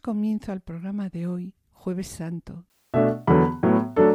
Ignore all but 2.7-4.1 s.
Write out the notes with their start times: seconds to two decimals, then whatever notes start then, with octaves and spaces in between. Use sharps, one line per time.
2.94 B2 A3 D4 E5
3.27 E2 D3 F#3 B3 B5
3.63 A2 F#3 B3
3.96 F#3 A3 D4 A4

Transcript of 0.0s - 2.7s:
comienzo al programa de hoy, jueves santo,